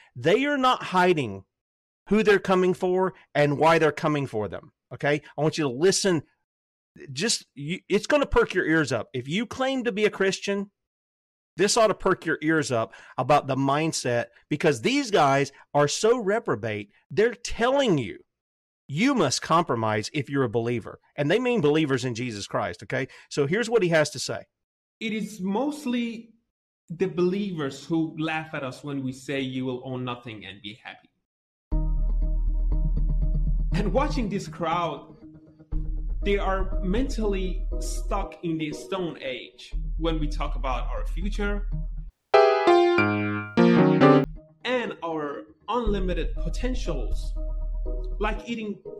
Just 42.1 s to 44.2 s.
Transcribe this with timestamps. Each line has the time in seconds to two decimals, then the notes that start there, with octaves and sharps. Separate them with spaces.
42.34 G4 G#4 B4 E5 G5
42.67 F4 G5
42.98 G#2 F6 D7
43.57 F3 A#3
43.76 D#3 F#3 C#4
44.01 D3 C4 C#4 G4 G#4 D5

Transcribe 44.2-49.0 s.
and our unlimited potentials, like eating